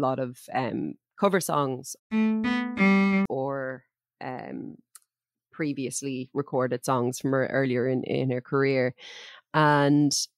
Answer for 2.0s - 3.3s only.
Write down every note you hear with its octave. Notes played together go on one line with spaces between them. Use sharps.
A3
B3
G3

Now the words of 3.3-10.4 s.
or um previously recorded songs from her earlier in, in her career. And